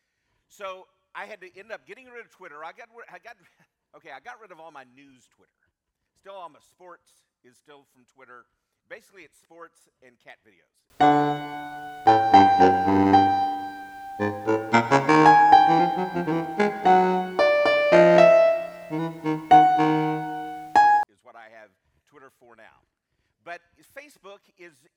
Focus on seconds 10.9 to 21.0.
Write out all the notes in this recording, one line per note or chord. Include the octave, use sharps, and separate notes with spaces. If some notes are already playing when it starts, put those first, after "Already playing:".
D3 F#5
A2 G5
G2 G5
F#2 G5
G2
G5
G#2
A2
A#2
C#3
D#3
G#5
G5
E3
F3
F#3
F3
D#3
E3
G#3
F#3 F#5
D5
D5
F3 D#5
E5
D#3
E3
D#3
D#3 F#5
D#3
G#5